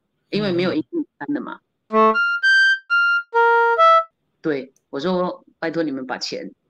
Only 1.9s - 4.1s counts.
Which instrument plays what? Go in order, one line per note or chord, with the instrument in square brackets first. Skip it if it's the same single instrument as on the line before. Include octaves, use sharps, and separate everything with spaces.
[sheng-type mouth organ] A3
F6
G6
F6
A#4
E5